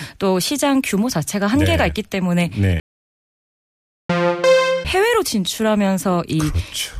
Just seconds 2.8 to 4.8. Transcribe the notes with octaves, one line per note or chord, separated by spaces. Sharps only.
F3
C5